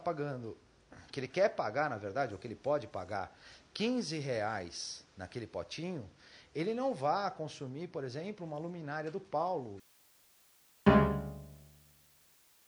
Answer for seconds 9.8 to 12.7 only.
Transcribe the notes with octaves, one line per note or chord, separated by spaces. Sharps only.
D2 C#3 G3 G#3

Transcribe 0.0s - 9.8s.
pagando, que ele quer pagar, na verdade, ou que ele pode pagar 15 reais naquele potinho, ele não vá consumir, por exemplo, uma luminária do Paulo.